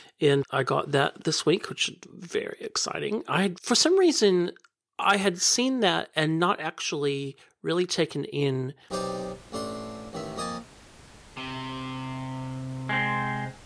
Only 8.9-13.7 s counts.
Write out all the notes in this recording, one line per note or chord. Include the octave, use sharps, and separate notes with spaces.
B1 C3 D#4 G4 C5 D5
A1 A3 D4 C6
A1 D#3 E5
F2 A#3 D#5 G#5 A5
C3
G#3 C4